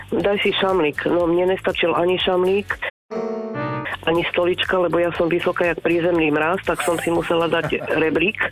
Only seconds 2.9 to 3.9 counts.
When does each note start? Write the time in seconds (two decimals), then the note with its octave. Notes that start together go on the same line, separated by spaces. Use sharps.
3.12 F#3 A3 A#3
3.54 C2 A#2 D4 D#4